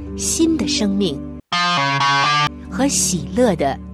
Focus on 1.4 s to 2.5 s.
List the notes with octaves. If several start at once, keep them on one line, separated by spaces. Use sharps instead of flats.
F3
C#3
C#3
D3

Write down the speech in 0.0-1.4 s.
新的生命